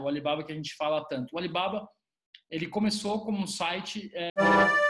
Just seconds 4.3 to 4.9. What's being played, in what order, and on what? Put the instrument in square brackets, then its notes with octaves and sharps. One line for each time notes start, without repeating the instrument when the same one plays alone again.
[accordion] G#2 E3 G3 D5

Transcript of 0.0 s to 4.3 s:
O Alibaba que a gente fala tanto. O Alibaba ele começou como um site